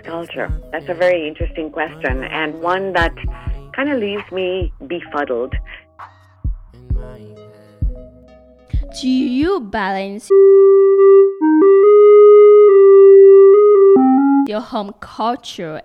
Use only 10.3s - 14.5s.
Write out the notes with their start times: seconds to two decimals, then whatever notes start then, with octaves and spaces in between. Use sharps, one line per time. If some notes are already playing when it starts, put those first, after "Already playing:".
Already playing: G4
10.98 G4
11.41 D#4
11.62 G4
11.83 G#4
12.68 G4
13.54 G#4
13.75 G4
13.96 C4
14.18 C#4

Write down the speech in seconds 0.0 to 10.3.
culture? That's a very interesting question and one that kind of leaves me befuddled. Do you balance